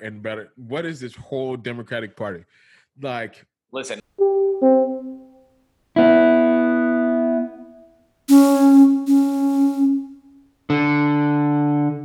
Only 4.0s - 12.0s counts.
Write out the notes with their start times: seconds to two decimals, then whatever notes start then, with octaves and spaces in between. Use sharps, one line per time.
4.20 G4
4.62 C4
5.96 B3 E4
8.29 C#4
9.07 C#4
10.70 D3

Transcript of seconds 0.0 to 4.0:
and better. What is this whole Democratic Party like? Listen,